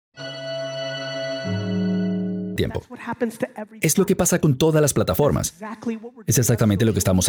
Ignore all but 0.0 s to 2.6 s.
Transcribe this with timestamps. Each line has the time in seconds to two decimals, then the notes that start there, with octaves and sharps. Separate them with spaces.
0.17 C#3 E5 F#6
1.44 G#2 F#3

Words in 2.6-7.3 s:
tiempo. Es lo que pasa con todas las plataformas. Es exactamente lo que estamos